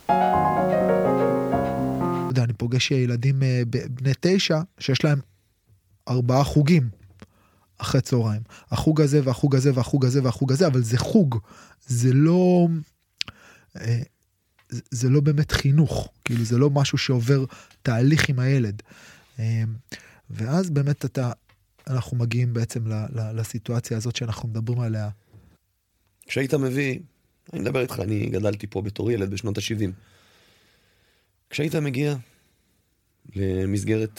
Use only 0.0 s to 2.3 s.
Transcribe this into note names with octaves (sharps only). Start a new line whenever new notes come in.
F#3 F5 G#5
D#5 F#5
G#1 G#5 C6
G#5 C6
F#3 C#5 F5
C5 D#5
F#3
A#4 C#5
C3 G#4 C5
A#4 C#5
C3
C2 C#5 F5
C3
F3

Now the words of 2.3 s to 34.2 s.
יודע, אני פוגש ילדים אה, בני תשע שיש להם ארבעה חוגים אחרי צהריים. החוג הזה והחוג הזה והחוג הזה והחוג הזה, אבל זה חוג, זה לא... זה לא באמת חינוך, כאילו זה לא משהו שעובר תהליך עם הילד. ואז באמת אתה, אנחנו מגיעים בעצם לסיטואציה הזאת שאנחנו מדברים עליה כשהיית מביא, אני מדבר איתך, אני גדלתי פה בתור ילד בשנות ה-70. כשהיית מגיע למסגרת